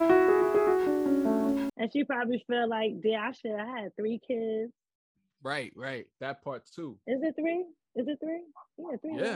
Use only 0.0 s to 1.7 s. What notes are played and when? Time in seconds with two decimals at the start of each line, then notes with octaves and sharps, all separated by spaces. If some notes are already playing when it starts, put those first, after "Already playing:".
Already playing: E4
0.09 F#4
0.28 G#4
0.41 F#4
0.55 G#4
0.67 F#4
0.86 D4
1.06 C#4
1.25 A3
1.45 C#4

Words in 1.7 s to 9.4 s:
And she probably felt like, yeah, I should have had three kids. Right, right. That part too. Is it three? Is it three? Yeah, three. Yeah.